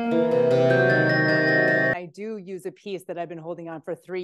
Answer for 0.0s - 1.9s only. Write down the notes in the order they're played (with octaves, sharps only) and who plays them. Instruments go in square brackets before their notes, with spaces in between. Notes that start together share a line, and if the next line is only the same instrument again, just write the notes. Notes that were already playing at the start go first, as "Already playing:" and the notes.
Already playing: [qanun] A#3
E3
C3
C3
[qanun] F#3 [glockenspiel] G6
[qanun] D#3 [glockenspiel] A6
[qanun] D#3 [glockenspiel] A#6
[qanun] C3 [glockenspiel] A6
[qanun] F#3 [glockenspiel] A#6
[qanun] C3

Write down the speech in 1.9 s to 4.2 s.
I do use a piece that I've been holding on for three